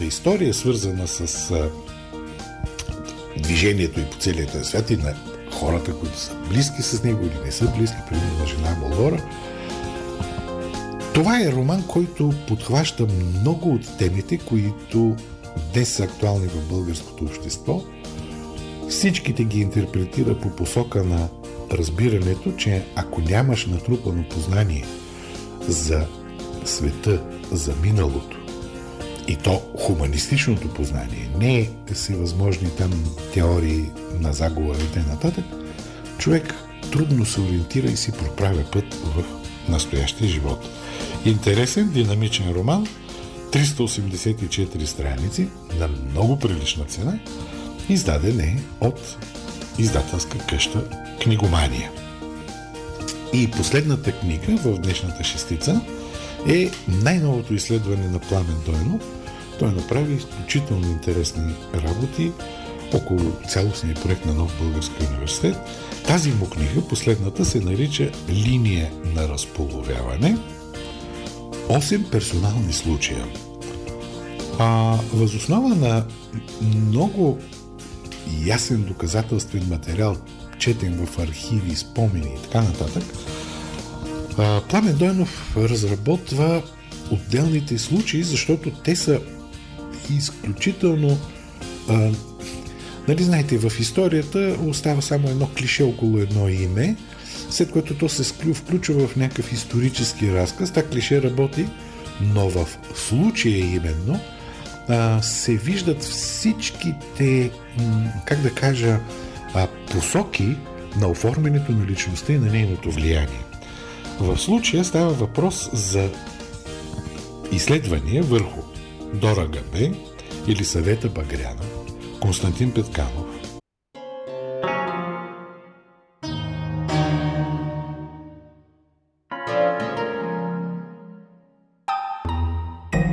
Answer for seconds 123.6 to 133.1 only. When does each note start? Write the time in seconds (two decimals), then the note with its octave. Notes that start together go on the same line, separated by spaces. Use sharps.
123.95 C#4 C5 B5
124.27 C3 A5
124.64 F#3 A#3 C#4
124.87 F3 F5
126.23 D#2 G#2 D#4
126.88 D3 D#4 F#4
129.32 C#4 F4 B5
129.47 F3 D4 A4
129.80 D2 G#3
129.97 A#4 A#5
130.21 F3 G#3
131.88 G5 A5 D#6
132.25 E2 A#5
132.92 G#1 D#3 F3 F#3 A#6 D#7